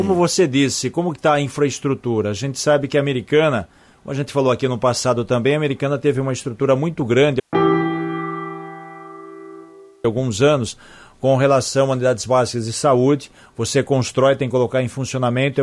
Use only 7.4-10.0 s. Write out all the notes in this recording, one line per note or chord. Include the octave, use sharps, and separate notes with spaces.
E3 G4